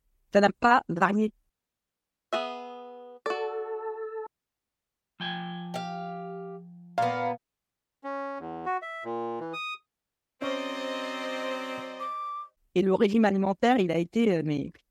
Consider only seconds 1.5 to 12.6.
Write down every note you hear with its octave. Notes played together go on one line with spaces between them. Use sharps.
B3 G#4 E5
F#4 A4 D5
F3 G5 G#5
G4 F5
A#2 B3 F5
C#4
E2
F#4
E5
A#2
E3
D#6
F#3 C4 C#4 C5 D5 D#5
D6